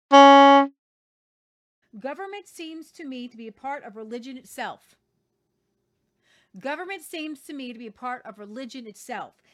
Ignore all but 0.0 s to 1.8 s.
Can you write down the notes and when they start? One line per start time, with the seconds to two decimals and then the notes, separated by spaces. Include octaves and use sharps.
0.13 C#4